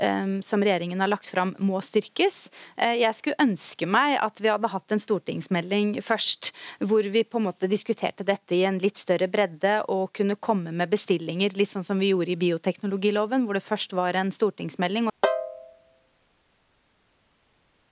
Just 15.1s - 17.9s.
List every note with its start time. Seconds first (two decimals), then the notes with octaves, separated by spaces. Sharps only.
15.23 C5 D#5 E5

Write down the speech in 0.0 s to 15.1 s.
som regjeringen har lagt fram må styrkes. Jeg skulle ønske meg at vi hadde hatt en stortingsmelding først, hvor vi på en måte diskuterte dette i en litt større bredde og kunne komme med bestillinger, litt sånn som vi gjorde i bioteknologiloven, hvor det først var en stortingsmelding